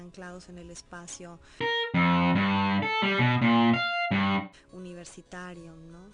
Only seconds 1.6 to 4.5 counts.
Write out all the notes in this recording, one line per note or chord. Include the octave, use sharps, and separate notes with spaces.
A#4
F2
G2
A4
G3
B2
A#2
F5
G2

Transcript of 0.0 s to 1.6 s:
anclados en el espacio